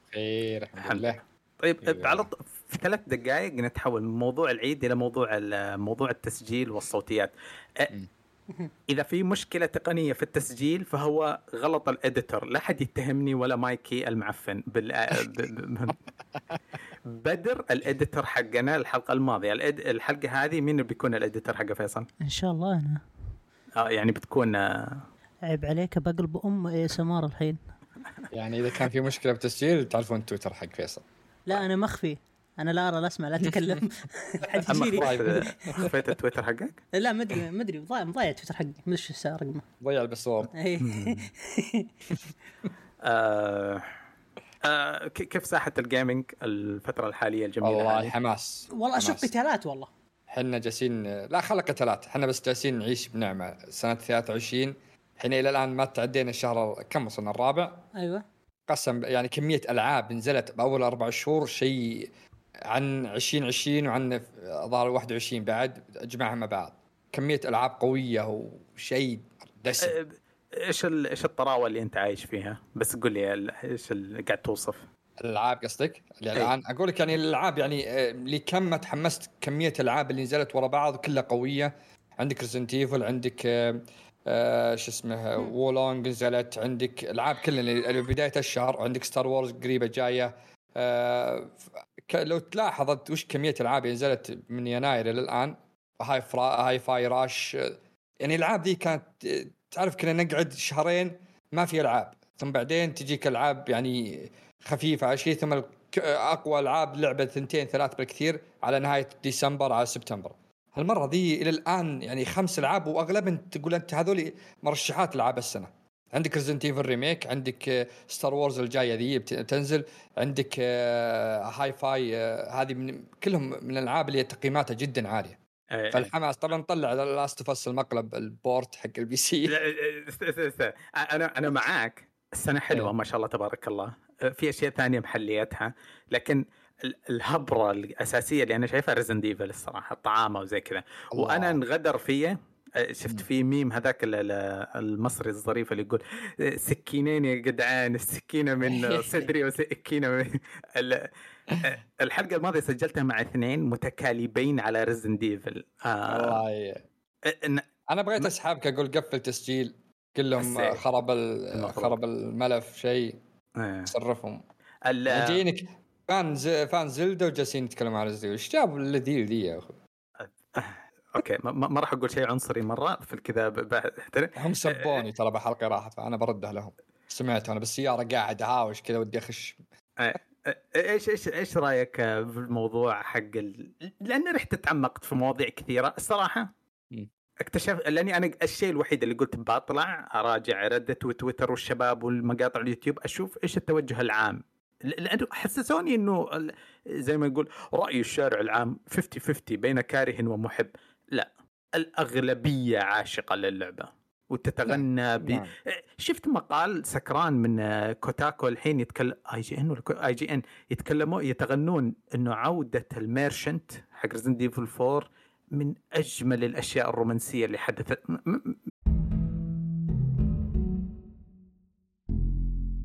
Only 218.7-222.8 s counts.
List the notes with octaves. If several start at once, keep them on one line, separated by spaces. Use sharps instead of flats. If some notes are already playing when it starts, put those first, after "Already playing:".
D3 E3
E3
C3
E2 D3
F#3
F1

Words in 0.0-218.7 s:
خير الحمد لله. طيب أيوة. على ط- في ثلاث دقائق نتحول من موضوع العيد إلى موضوع ال- موضوع التسجيل والصوتيات. إذا في مشكلة تقنية في التسجيل فهو غلط الاديتور لا حد يتهمني ولا مايكي المعفن. بال بدر الاديتور حقنا الحلقة الماضية. الحلقة هذه مين بيكون الاديتور حق فيصل؟ إن شاء الله أنا. آه يعني بتكون آه، عيب عليك بقلب أم إي سمار الحين. يعني إذا كان في مشكلة بالتسجيل تعرفون تويتر حق فيصل. لا أنا مخفي. أنا لا أرى لا أسمع لا أتكلم. حد يجيني. خفيت- التويتر حقك؟ لا ما أدري ما أدري. مضايع مضايع تويتر حقي. ما أدري إيش رقمه. ضيع ال password. إيه. آه آه كيف ساحة ال gaming الفترة الحالية الجميلة والله؟ حماس والله أشوف. قتالات والله. إحنا جالسين لا خلق قتالات. إحنا بس جالسين نعيش بنعمة. سنة 23 إحنا إلى الآن ما تعدينا الشهر كم وصلنا الرابع أيوه قسم يعني كمية ألعاب نزلت بأول أربع شهور شيء عن 2020 وعن ظهر 21 بعد اجمعها مع بعض كمية ألعاب قوية وشيء دسم آه، إيش ال- إيش الطراوة اللي أنت عايش فيها؟ بس قول لي ال- إيش اللي قاعد توصف؟ الألعاب قصدك؟ أي. الآن أقول لك يعني الألعاب يعني آه، لكم ما تحمست كمية الالعاب اللي نزلت ورا بعض كلها قوية عندك Resident Evil عندك آه، شو اسمه Wo Long نزلت. عندك العاب كلها اللي بداية الشهر. وعندك Star Wars قريبة جاية. آه، لو تلاحظ وش كمية اللي نزلت من يناير إلى الآن. Hi-Fi Ra- Hi-Fi Rush يعني الألعاب دي كانت تعرف كنا نقعد شهرين ما في ألعاب. ثم بعدين تجيك ألعاب يعني خفيفة على شيء ثم أقوى ألعاب لعبة ثنتين ثلاث بالكثير على نهاية ديسمبر على سبتمبر. هالمرة ذي إلى الآن يعني خمس ألعاب واغلبهم تقول أنت هذول مرشحات العاب السنة. عندك Resident Evil remake عندك Star Wars الجاية ذي بت- بتنزل. عندك آه، Hi-Fi آه، هذه من كلهم من الألعاب اللي تقييماتها جدا عالية. آه، فالحماس طبعا طلع Last of Us المقلب ال port حق ال PC لا، آه، است- است- است- أنا أنا معاك. السنة حلوة إيه. ما شاء الله تبارك الله. آه، في أشياء ثانية محليتها لكن الهبرة الأساسية اللي أنا شايفها Resident Evil الصراحة الطعامة وزي كذا. وأنا انغدر فيا آه، شفت في ميم هذاك ال- ال- المصري الظريف اللي يقول سكينين يا جدعان السكينة من صدري وسكينة من ال- الحلقة الماضية سجلتها مع اثنين متكالبين على Resident Evil آه أنا بغيت أسحبك أقول قفل تسجيل قل لهم ال save. خرب. خرب الملف شيء إيه. صرفهم ال- جايينك fan Z... fan Zelda وجالسين يتكلموا عن Resident إيش جاب اللذيذ ذي يا أخي؟ okay ما, ما راح أقول شيء عنصري مرة في الكذا هم سبوني ترى بحلقة راحت فأنا برده لهم. سمعت أنا بالسياره قاعد أهاوش كذا ودي أخش. إيش إيش إيش رأيك في الموضوع حق ال... لأني رحت تعمقت في مواضيع كثيرة الصراحة. مم. اكتشف لأني أنا الشيء الوحيد اللي قلت بطلع أراجع Reddit وتويتر والشباب والمقاطع اليوتيوب أشوف إيش التوجه العام. لأنه حسسوني إنه زي ما يقول رأي الشارع العام 50 50 بين كاره ومحب. لا الأغلبية عاشقة للعبة وتتغنى ب... نعم. شفت مقال سكران من Kotaku الحين يتكلم آي جي ان ولا آي جي ان يتكلموا يتغنون إنه عودة ال merchant حق Resident Evil 4 من أجمل الأشياء الرومانسية اللي حدثت.